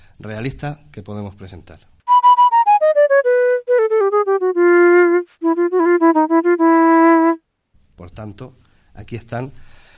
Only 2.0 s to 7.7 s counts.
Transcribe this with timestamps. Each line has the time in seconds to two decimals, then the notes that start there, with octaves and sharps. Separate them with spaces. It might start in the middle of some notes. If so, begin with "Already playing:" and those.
2.08 B5
2.23 B5
2.37 B5
2.52 A#5
2.66 G#5
2.81 D#5
2.95 D5
3.10 C#5
3.25 B4
3.68 B4
3.79 A4
3.90 A4
4.01 G4
4.11 G#4
4.26 G4
4.40 F#4
4.55 F4
5.42 E4
5.56 F4
5.71 F#4
5.80 E4
5.86 F4
6.00 E4
6.14 D#4
6.29 E4
6.44 F4
6.59 E4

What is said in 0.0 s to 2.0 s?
realista que podemos presentar.